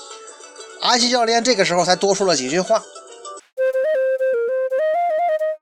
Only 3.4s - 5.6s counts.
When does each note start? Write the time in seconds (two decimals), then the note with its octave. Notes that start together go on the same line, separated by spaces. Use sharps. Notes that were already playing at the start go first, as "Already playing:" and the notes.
3.58 C5
3.74 C5
3.85 D#5
3.95 C5
4.19 C5
4.34 A#4
4.49 C5
4.71 C5
4.79 D#5
4.95 F5
5.10 D#5
5.19 F5
5.29 D#5
5.40 D#5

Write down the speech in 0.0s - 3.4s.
阿西教练这个时候才多说了几句话，